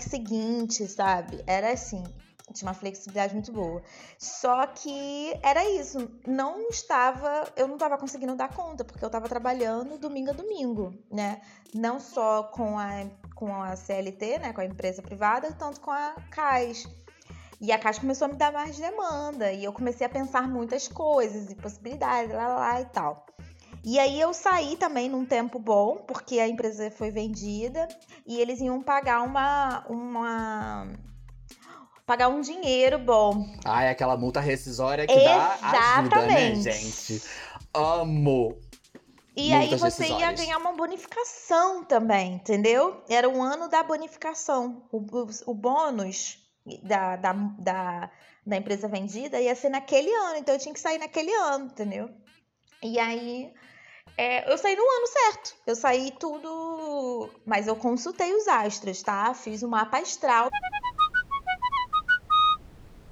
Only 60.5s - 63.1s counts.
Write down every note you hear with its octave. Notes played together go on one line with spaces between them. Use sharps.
G#5
F#5
G#5
B5
D#6
F#6
C#6
F#5
B5
C#6
B5
D#6
F#6
D#6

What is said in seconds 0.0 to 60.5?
seguinte, sabe? Era assim tinha uma flexibilidade muito boa. Só que era isso, não estava, eu não estava conseguindo dar conta, porque eu estava trabalhando domingo a domingo, né? Não só com a, com a CLT, né, com a empresa privada, tanto com a CAIS. E a Caixa começou a me dar mais demanda. E eu comecei a pensar muitas coisas e possibilidades, lá, lá, lá e tal. E aí eu saí também num tempo bom, porque a empresa foi vendida e eles iam pagar uma. uma pagar um dinheiro bom. Ah, é aquela multa rescisória que dá ajuda, né, Exatamente. gente? Amo. E aí você ia ganhar uma bonificação também, entendeu? Era o ano da bonificação. O, o, o bônus da, da, da, da empresa vendida ia ser naquele ano. Então eu tinha que sair naquele ano, entendeu? E aí é, eu saí no ano certo. Eu saí tudo. Mas eu consultei os astros, tá? Fiz um mapa astral